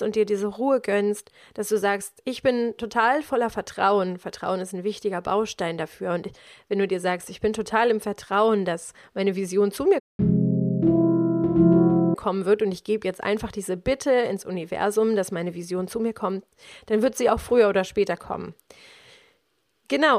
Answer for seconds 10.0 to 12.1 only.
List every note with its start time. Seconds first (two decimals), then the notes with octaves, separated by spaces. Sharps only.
10.19 C3 F3 G#3
10.82 E4
10.87 F4
11.44 F4
11.56 C3 F3 G#3 E4
11.72 F#4
11.90 F4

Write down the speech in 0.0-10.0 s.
und dir diese Ruhe gönnst, dass du sagst, ich bin total voller Vertrauen. Vertrauen ist ein wichtiger Baustein dafür. Und wenn du dir sagst, ich bin total im Vertrauen, dass meine Vision zu mir